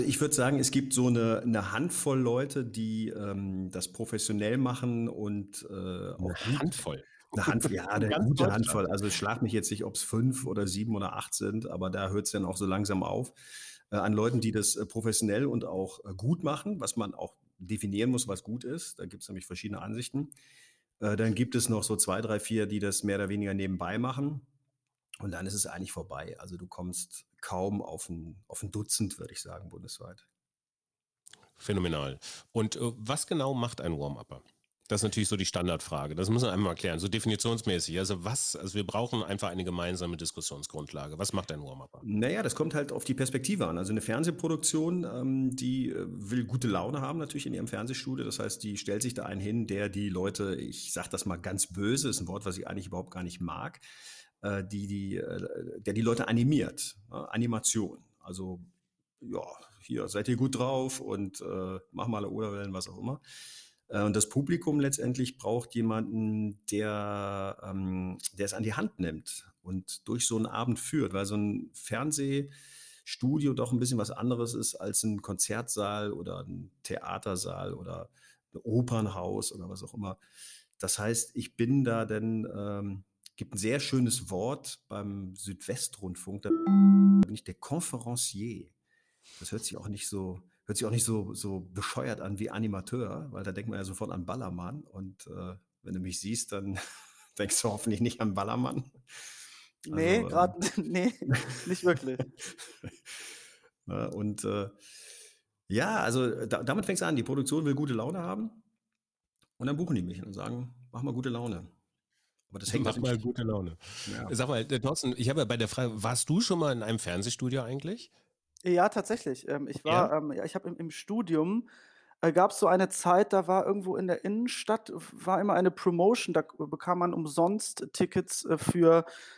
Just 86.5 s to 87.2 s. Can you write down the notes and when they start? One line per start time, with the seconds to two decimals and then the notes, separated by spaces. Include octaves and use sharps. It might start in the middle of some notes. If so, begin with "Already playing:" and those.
Already playing: E4
86.67 G3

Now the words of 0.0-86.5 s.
ich würde sagen, es gibt so eine, eine Handvoll Leute, die ähm, das professionell machen und äh, auch eine Handvoll. Eine Handvoll, ja, eine gute Handvoll. Also schlag mich jetzt nicht, ob es fünf oder sieben oder acht sind, aber da hört es dann auch so langsam auf. Äh, an Leuten, die das äh, professionell und auch äh, gut machen, was man auch definieren muss, was gut ist. Da gibt es nämlich verschiedene Ansichten. Äh, dann gibt es noch so zwei, drei, vier, die das mehr oder weniger nebenbei machen. Und dann ist es eigentlich vorbei. Also du kommst kaum auf ein, auf ein Dutzend, würde ich sagen, bundesweit. Phänomenal. Und äh, was genau macht ein Warm-Upper? Das ist natürlich so die Standardfrage. Das muss man einmal erklären, so definitionsmäßig. Also was, also wir brauchen einfach eine gemeinsame Diskussionsgrundlage. Was macht ein Warm-Upper? Naja, das kommt halt auf die Perspektive an. Also eine Fernsehproduktion, ähm, die äh, will gute Laune haben natürlich in ihrem Fernsehstudio. Das heißt, die stellt sich da einen hin, der die Leute, ich sage das mal ganz böse, ist ein Wort, was ich eigentlich überhaupt gar nicht mag, äh, die, die, äh, der die Leute animiert. Ne? Animation. Also, ja, hier seid ihr gut drauf und äh, mach mal Oderwellen, was auch immer. Äh, und das Publikum letztendlich braucht jemanden, der, ähm, der es an die Hand nimmt und durch so einen Abend führt, weil so ein Fernsehstudio doch ein bisschen was anderes ist als ein Konzertsaal oder ein Theatersaal oder ein Opernhaus oder was auch immer. Das heißt, ich bin da denn ähm, gibt ein sehr schönes Wort beim Südwestrundfunk, da